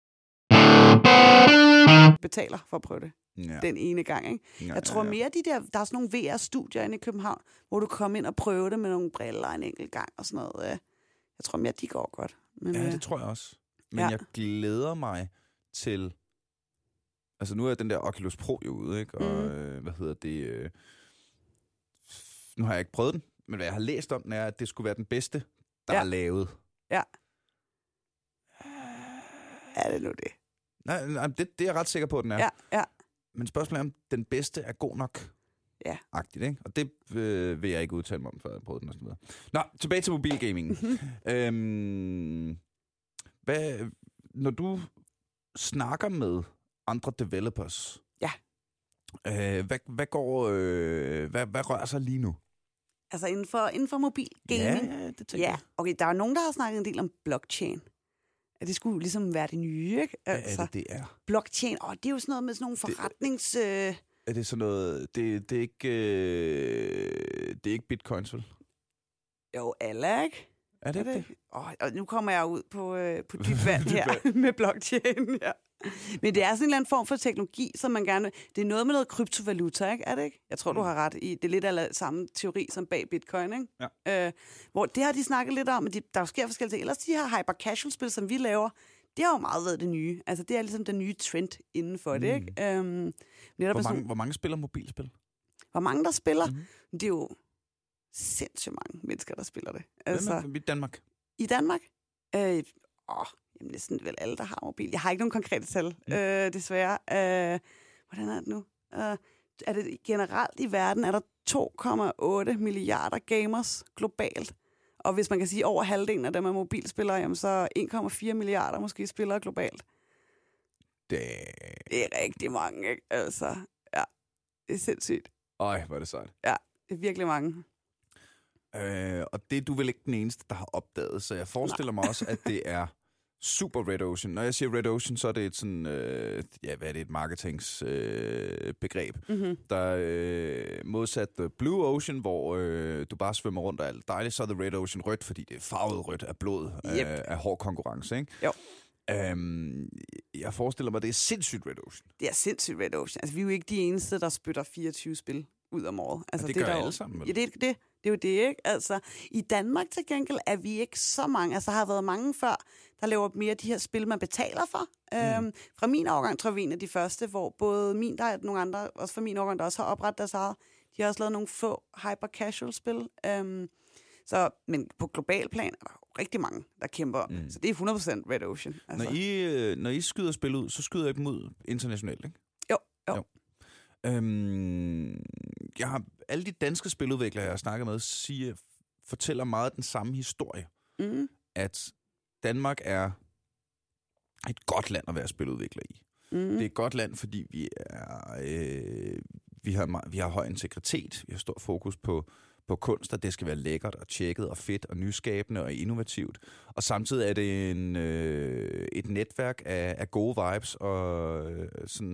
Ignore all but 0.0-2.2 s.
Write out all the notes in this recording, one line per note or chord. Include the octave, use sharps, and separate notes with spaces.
A2 D3
B3 C5
D4
D#3